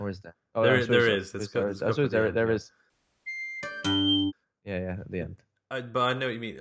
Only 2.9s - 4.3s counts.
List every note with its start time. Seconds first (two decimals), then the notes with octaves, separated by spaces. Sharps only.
3.26 C7
3.63 D5 G6
3.84 G2 G7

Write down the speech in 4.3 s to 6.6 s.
Yeah, yeah, at the end. I, but I know what you mean.